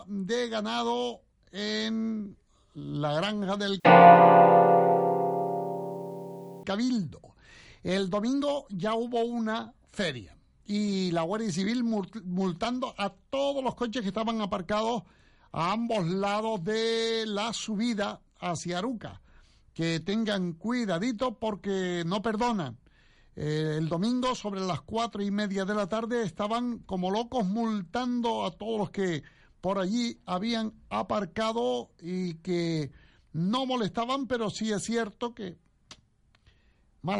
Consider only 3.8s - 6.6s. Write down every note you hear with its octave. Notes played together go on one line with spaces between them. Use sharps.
C#3 F3 G3 A#3 B3 D4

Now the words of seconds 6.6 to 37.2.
Cabildo. El domingo ya hubo una feria y la Guardia Civil multando a todos los coches que estaban aparcados a ambos lados de la subida hacia Aruca. Que tengan cuidadito porque no perdonan. Eh, el domingo sobre las cuatro y media de la tarde estaban como locos multando a todos los que por allí habían aparcado y que no molestaban, pero sí es cierto que mal